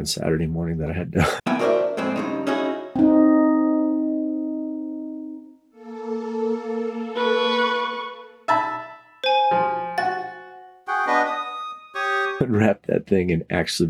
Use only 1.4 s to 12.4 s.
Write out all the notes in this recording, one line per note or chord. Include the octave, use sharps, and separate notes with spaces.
A#3 B3 E4 G5 G#5
D4 F#4 A#4 C5 D5 E5
F2 A2 G#3 C4
G2 C#3 D#4
C#4 D#4 E4 F#4 G#4
C4 D#4
A#3 A4
B4 C#6
E5 A5 B5
C5 G#5
F3
F#4 A6
F#4 G#4 F#5 G5
B3 D4 B4 D#5
D#6
G4 C#5 C#6 D#6